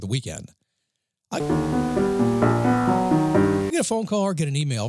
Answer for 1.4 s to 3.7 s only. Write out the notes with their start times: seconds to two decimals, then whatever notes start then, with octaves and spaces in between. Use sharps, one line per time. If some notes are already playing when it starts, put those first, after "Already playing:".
Already playing: D3
1.49 D#2
1.72 B3
1.96 G3
2.19 A#2
2.42 A#1
2.64 B3
2.87 F#3
3.11 D#3
3.35 G2